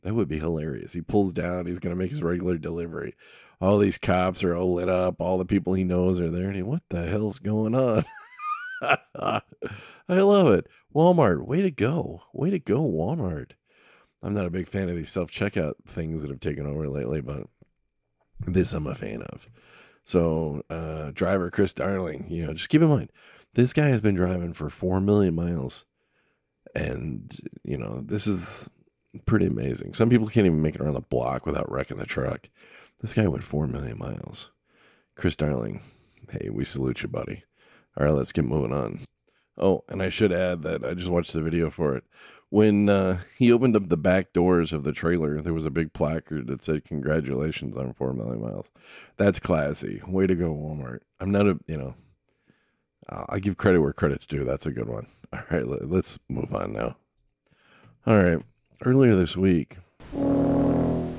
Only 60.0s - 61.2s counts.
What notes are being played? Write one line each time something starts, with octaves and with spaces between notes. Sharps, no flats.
E1 C#4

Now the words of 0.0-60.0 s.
That would be hilarious. He pulls down, he's going to make his regular delivery. All these cops are all lit up. All the people he knows are there. And he, what the hell's going on? I love it. Walmart, way to go. Way to go, Walmart. I'm not a big fan of these self checkout things that have taken over lately, but this I'm a fan of. So, uh, driver Chris Darling, you know, just keep in mind, this guy has been driving for 4 million miles and, you know, this is pretty amazing. Some people can't even make it around the block without wrecking the truck. This guy went 4 million miles. Chris Darling, hey, we salute you, buddy. All right, let's get moving on. Oh, and I should add that I just watched the video for it. When uh, he opened up the back doors of the trailer, there was a big placard that said, Congratulations on 4 million miles. That's classy. Way to go, Walmart. I'm not a, you know, Uh, I give credit where credit's due. That's a good one. All right, let's move on now. All right. Earlier this week,